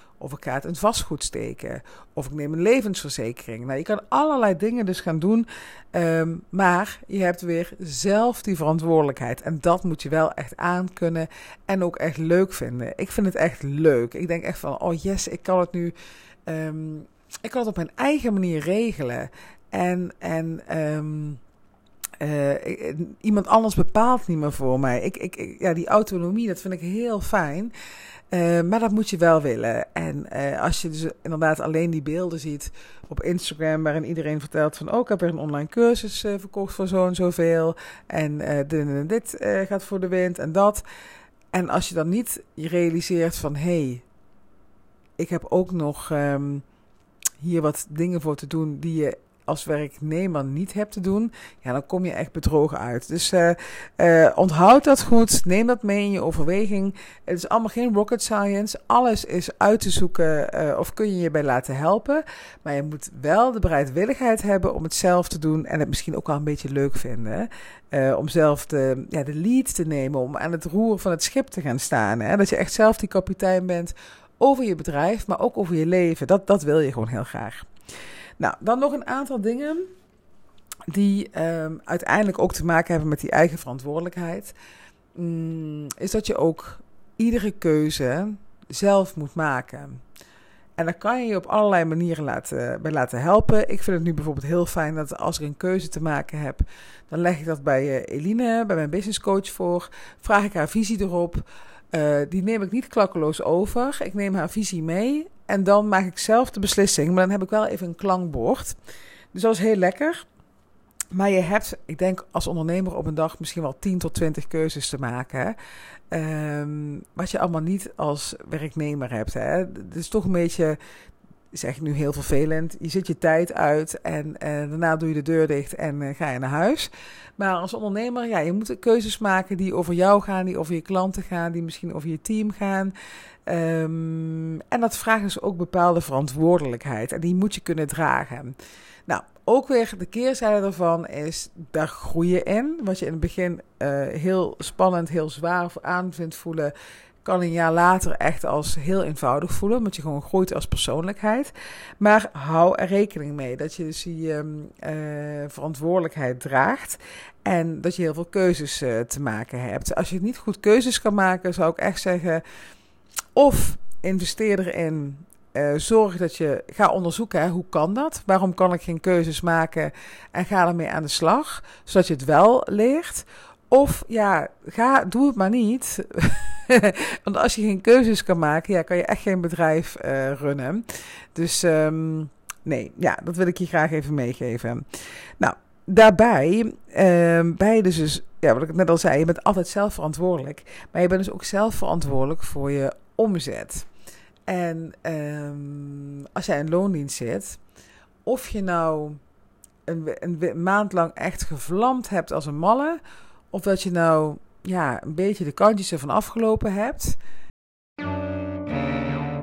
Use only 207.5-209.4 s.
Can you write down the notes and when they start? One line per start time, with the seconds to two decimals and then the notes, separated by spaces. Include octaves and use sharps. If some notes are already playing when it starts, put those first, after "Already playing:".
207.98 F#2 D4
208.67 D#2 C#3
209.09 D3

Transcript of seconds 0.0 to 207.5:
Of ik ga het in vastgoed steken. Of ik neem een levensverzekering. Nou, je kan allerlei dingen dus gaan doen. Um, maar je hebt weer zelf die verantwoordelijkheid. En dat moet je wel echt aankunnen. En ook echt leuk vinden. Ik vind het echt leuk. Ik denk echt van, oh yes, ik kan het nu. Um, ik kan het op mijn eigen manier regelen. En, en um, uh, iemand anders bepaalt niet meer voor mij. Ik, ik, ja, die autonomie, dat vind ik heel fijn. Uh, maar dat moet je wel willen. En uh, als je dus inderdaad alleen die beelden ziet op Instagram, waarin iedereen vertelt van, oh, ik heb er een online cursus uh, verkocht voor zo en zoveel. En dit en dit gaat voor de wind en dat. En als je dan niet realiseert van, hé, hey, ik heb ook nog um, hier wat dingen voor te doen die je als werknemer niet hebt te doen, ja, dan kom je echt bedrogen uit. Dus uh, onthoud dat goed, neem dat mee in je overweging. Het is allemaal geen rocket science, alles is uit te zoeken uh, of kun je je bij laten helpen. Maar je moet wel de bereidwilligheid hebben om het zelf te doen en het misschien ook wel een beetje leuk vinden. om zelf de, ja, de lead te nemen, om aan het roer van het schip te gaan staan. Hè? Dat je echt zelf die kapitein bent over je bedrijf, maar ook over je leven. Dat, dat wil je gewoon heel graag. Nou, dan nog een aantal dingen die um, uiteindelijk ook te maken hebben met die eigen verantwoordelijkheid. Mm, is dat je ook iedere keuze zelf moet maken. En daar kan je je op allerlei manieren laten, bij laten helpen. Ik vind het nu bijvoorbeeld heel fijn dat als ik een keuze te maken heb, dan leg ik dat bij uh, Eline, bij mijn business coach voor. Vraag ik haar visie erop. Uh, die neem ik niet klakkeloos over. Ik neem haar visie mee en dan maak ik zelf de beslissing. Maar dan heb ik wel even een klankbord. Dus dat is heel lekker. Maar je hebt, ik denk als ondernemer op een dag misschien wel 10 tot 20 keuzes te maken. Um, wat je allemaal niet als werknemer hebt. Het is toch een beetje is echt nu heel vervelend. Je zit je tijd uit en, en daarna doe je de deur dicht en uh, ga je naar huis. Maar als ondernemer, ja, je moet keuzes maken die over jou gaan, die over je klanten gaan, die misschien over je team gaan. Um, en dat vraagt dus ook bepaalde verantwoordelijkheid en die moet je kunnen dragen. Nou, ook weer de keerzijde ervan is, daar groei je in. Wat je in het begin uh, heel spannend, heel zwaar aan vindt voelen, kan een jaar later echt als heel eenvoudig voelen, omdat je gewoon groeit als persoonlijkheid. Maar hou er rekening mee dat je dus die um, uh, verantwoordelijkheid draagt en dat je heel veel keuzes uh, te maken hebt. Als je niet goed keuzes kan maken, zou ik echt zeggen, of investeer erin uh, zorg dat je ga onderzoeken hè, hoe kan dat? Waarom kan ik geen keuzes maken? En ga ermee aan de slag, zodat je het wel leert. Of ja, ga, doe het maar niet. Want als je geen keuzes kan maken, ja, kan je echt geen bedrijf uh, runnen. Dus um, nee, ja, dat wil ik je graag even meegeven. Nou, daarbij je dus, dus, ja, wat ik net al zei, je bent altijd zelf verantwoordelijk. Maar je bent dus ook zelf verantwoordelijk voor je omzet. En um, als jij in loondienst zit, of je nou een, een maand lang echt gevlamd hebt als een malle, of dat je nou ja, een beetje de kantjes ervan afgelopen hebt.